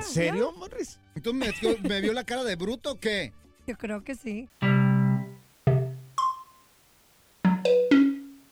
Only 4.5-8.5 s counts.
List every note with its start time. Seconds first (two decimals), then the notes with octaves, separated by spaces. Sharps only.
4.62 C3 G3
5.67 C3
6.18 C6
7.45 F#3
7.65 B4
7.91 C#4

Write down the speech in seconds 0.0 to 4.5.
¿En serio, Morris? Entonces me, me vio la cara de bruto o qué? Yo creo que sí.